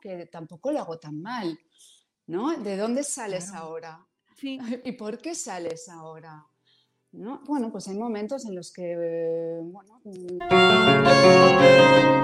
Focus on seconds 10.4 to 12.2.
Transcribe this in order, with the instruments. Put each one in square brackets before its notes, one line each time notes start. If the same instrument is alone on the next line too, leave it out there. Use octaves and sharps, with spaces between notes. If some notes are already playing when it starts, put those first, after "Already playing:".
Already playing: [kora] F4
[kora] F#3 [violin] F5
[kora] A3
C#3
[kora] F4 [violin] C#5
[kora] F#3
C4
[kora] C#3 [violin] C5
[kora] D#4
D#4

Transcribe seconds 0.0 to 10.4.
Que tampoco lo hago tan mal, ¿no? ¿De dónde sales ahora? Sí. ¿Y por qué sales ahora? ¿No? Bueno, pues hay momentos en los que bueno,